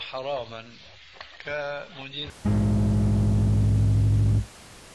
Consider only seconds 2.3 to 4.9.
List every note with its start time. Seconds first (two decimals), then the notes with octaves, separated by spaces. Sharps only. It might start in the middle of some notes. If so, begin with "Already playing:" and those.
2.46 A#1 G#2 G#3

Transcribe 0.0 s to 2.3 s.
حراما كمدير